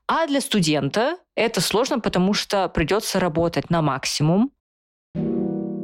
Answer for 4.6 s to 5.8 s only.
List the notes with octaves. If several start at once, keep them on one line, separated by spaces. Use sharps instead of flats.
E3 G3 A#3 F#4